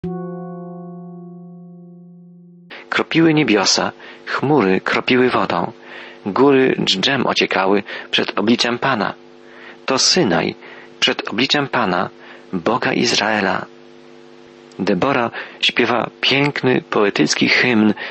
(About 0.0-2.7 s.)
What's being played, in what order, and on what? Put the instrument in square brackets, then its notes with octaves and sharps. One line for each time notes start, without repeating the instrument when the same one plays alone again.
[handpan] F3 F#4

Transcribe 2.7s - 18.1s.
kropiły niebiosa, chmury kropiły wodą, góry dżdżem ociekały przed obliczem Pana. To Synaj, przed obliczem Pana, Boga Izraela. Debora śpiewa piękny, poetycki hymn